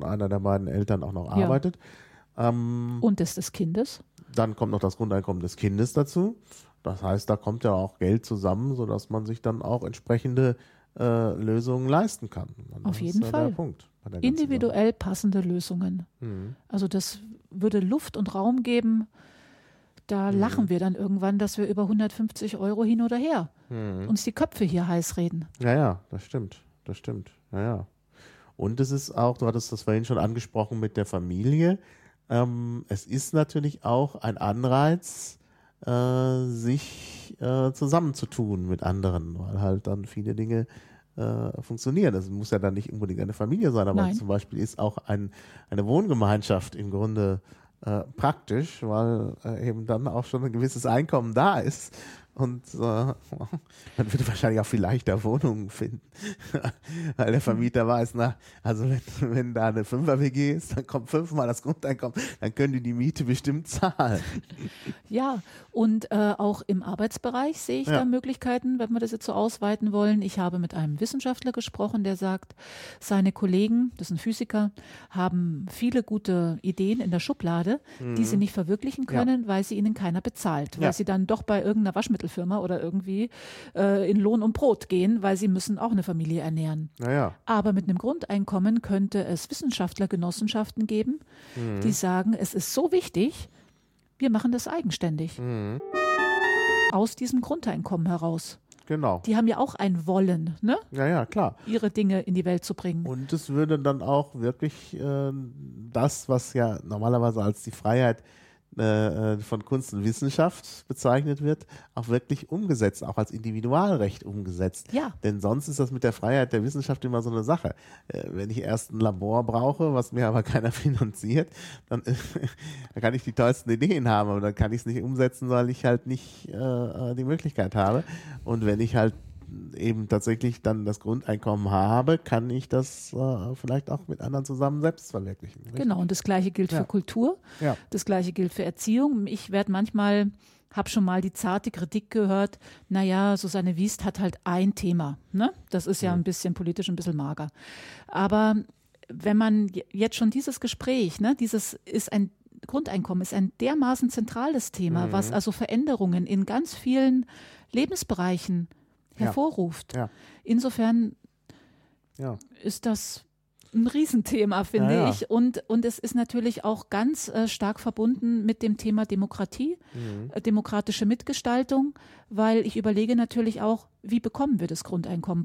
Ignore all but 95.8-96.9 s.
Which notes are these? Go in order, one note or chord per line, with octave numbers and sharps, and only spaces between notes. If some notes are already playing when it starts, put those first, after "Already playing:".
Already playing: G4 A4
F#4 D#5
F#4 A5
G4
A5
G#4 A#5
A4
A4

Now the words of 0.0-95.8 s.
einer der beiden Eltern auch noch Ja. Ähm, Und das des Kindes. dann kommt noch das Grundeinkommen des Kindes dazu. Das heißt, da kommt ja auch Geld zusammen, sodass man sich dann auch entsprechende äh, Lösungen leisten kann. Und Auf jeden Fall. Individuell passende Lösungen. Sache. Mhm. Also das würde Luft und Raum geben. Da Mhm. lachen wir dann irgendwann, dass wir über 150 Euro hin oder her Mhm. uns die Köpfe hier heiß reden. Ja, ja, das stimmt. Das stimmt. Ja, ja. Und es ist auch, du hattest das vorhin schon angesprochen mit der Familie. Ähm, es ist natürlich auch ein Anreiz, äh, sich äh, zusammenzutun mit anderen, weil halt dann viele Dinge äh, funktionieren. Das muss ja dann nicht unbedingt eine Familie sein, aber Nein. zum Beispiel ist auch ein, eine Wohngemeinschaft im Grunde äh, praktisch, weil äh, eben dann auch schon ein gewisses Einkommen da ist und äh, man würde wahrscheinlich auch viel leichter Wohnungen finden, weil der Vermieter weiß, na, also wenn, wenn da eine Fünfer-WG ist, dann kommt fünfmal das Grundeinkommen, dann können die die Miete bestimmt zahlen. Ja, und äh, auch im Arbeitsbereich sehe ich Ja. da Möglichkeiten, wenn wir das jetzt so ausweiten wollen. Ich habe mit einem Wissenschaftler gesprochen, der sagt, seine Kollegen, das sind Physiker, haben viele gute Ideen in der Schublade, die sie nicht verwirklichen können, weil sie ihnen keiner bezahlt, weil Mhm. Ja. sie dann doch bei irgendeiner Waschmittelfirma oder irgendwie äh, in Lohn und Brot gehen, weil sie müssen auch eine Familie ernähren. Naja, Aber mit einem Grundeinkommen könnte es Wissenschaftlergenossenschaften geben, Mhm. die sagen, es ist so wichtig, wir machen das eigenständig, Mhm.